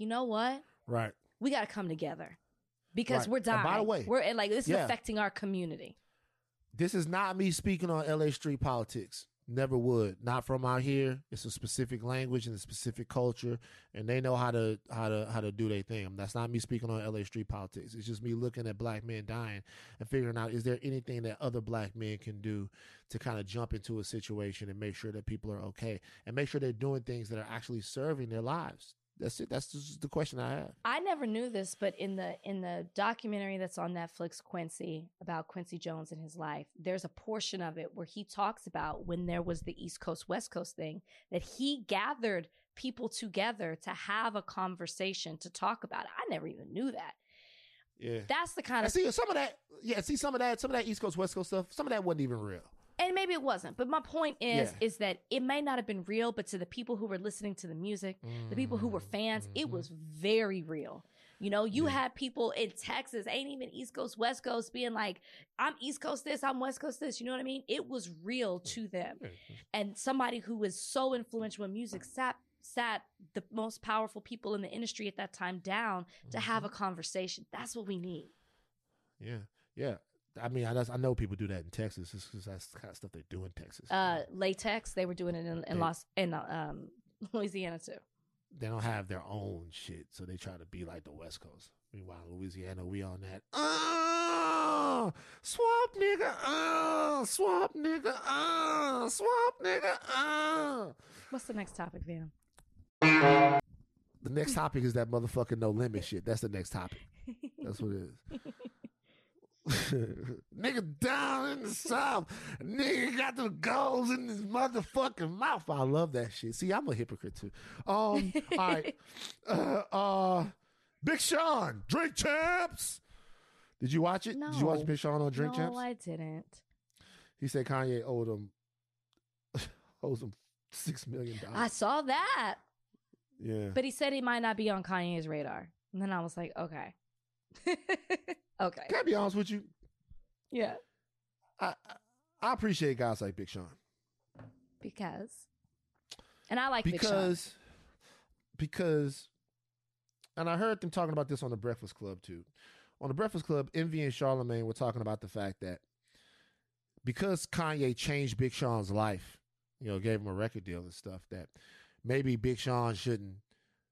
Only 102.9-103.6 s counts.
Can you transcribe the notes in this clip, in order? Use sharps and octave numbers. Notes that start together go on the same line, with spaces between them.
D#3
C#3